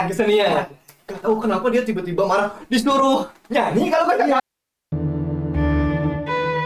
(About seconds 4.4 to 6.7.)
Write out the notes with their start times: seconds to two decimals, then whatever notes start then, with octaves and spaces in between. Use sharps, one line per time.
4.92 E2 D3 D#3
5.55 D2 D4
5.94 D#3
6.28 B4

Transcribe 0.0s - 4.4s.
kesenian. Nggak tahu kenapa dia tiba-tiba marah? Disuruh nyanyi kalau nggak Iya.